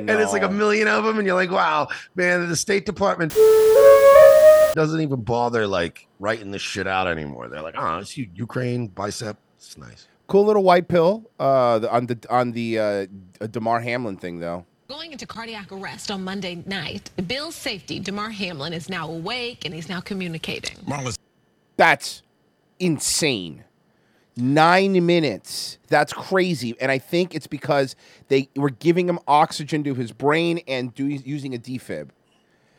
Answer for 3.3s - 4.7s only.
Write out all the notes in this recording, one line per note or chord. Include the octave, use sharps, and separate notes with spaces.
A4
C#5
D#5
D#5